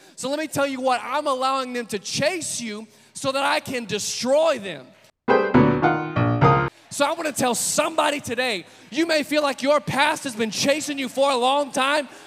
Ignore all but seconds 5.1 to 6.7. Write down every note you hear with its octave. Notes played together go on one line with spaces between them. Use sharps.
G3 A3 G#4 B4 C5 G5
D2 A#2 F#3 B3
D#3 F4 F#5
A#1
C#2 F3 F4 A#4 F5 D#6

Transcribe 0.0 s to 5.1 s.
So let me tell you what, I'm allowing them to chase you so that I can destroy them.